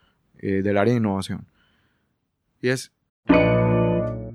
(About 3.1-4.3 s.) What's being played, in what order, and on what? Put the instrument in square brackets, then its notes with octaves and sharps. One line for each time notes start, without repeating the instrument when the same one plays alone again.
[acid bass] B1 [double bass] A#2 [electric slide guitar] F3 B4 [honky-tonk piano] D4 D#5 C#7